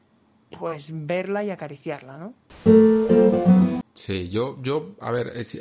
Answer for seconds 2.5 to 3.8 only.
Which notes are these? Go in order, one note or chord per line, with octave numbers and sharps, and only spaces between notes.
A3 A#4 D5
G3 A#3 F4 A4 C5 D5
F4 C5 D5 F5 F#5
F#3 B3
B3 E4